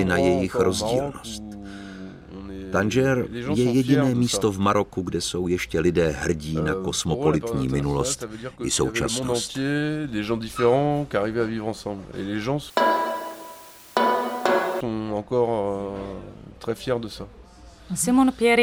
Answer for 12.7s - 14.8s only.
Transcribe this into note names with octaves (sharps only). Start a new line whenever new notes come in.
E4
B3
F#3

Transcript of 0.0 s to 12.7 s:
na jejich rozdílnost. Tanger je jediné místo v Maroku, kde jsou ještě lidé hrdí na euh, kosmopolitní minulost i současnost.